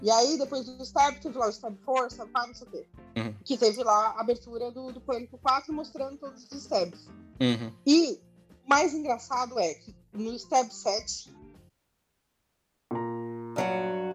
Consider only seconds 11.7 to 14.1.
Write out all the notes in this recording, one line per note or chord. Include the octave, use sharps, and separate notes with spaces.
A#2 A#5
G2 F#3 F#4